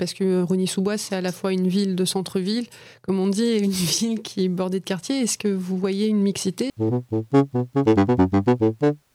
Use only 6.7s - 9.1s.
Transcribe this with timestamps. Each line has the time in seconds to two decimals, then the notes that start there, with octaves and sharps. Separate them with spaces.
6.79 A2
6.91 B2
7.12 A2
7.33 C#3
7.54 B2
7.76 C#3
7.87 A2
7.97 G2
8.08 B2
8.18 F#2
8.33 G2
8.47 B2
8.61 A2
8.82 D3